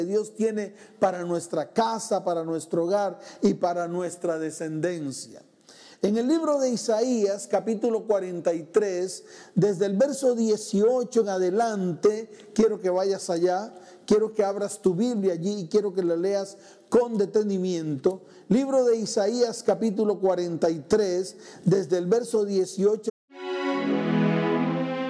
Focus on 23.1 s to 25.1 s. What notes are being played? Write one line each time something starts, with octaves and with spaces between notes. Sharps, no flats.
C#4 F#4 B5
E3 G#3 B3
C4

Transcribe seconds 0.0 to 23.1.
Dios tiene para nuestra casa, para nuestro hogar y para nuestra descendencia. En el libro de Isaías, capítulo 43, desde el verso 18 en adelante, quiero que vayas allá, quiero que abras tu Biblia allí y quiero que la leas con detenimiento. Libro de Isaías capítulo 43, desde el verso 18